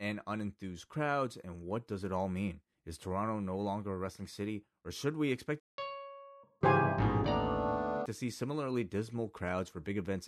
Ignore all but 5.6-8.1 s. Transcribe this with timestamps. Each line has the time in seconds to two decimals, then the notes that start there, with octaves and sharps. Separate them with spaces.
5.78 C#5
6.63 G#2 C#3 E3 F4 G4 G#4 C5 G#5
6.77 G2 C3
6.98 A1 F2 G#2 B2 G#4
7.24 D#2 A3 B3 D4 D5 A#5